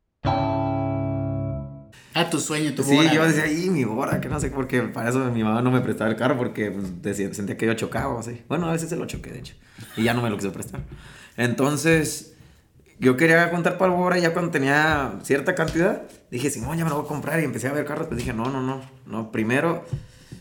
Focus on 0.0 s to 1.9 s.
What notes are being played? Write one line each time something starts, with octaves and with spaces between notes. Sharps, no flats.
C#2 G#2 C#4 E4 G5 A5